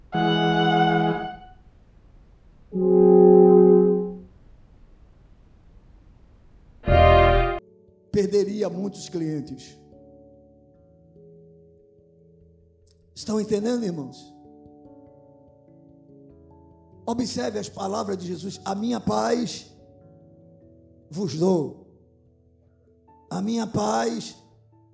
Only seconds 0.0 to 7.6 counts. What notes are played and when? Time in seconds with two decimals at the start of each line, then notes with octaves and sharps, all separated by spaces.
0.14 E3 G#3 F#5
2.74 F#3 C4 G#4
6.88 E1 F4 G4 D5 D#5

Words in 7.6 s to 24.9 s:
perderia muitos clientes. Estão entendendo, irmãos? Observe as palavras de Jesus: A minha paz vos dou, a minha paz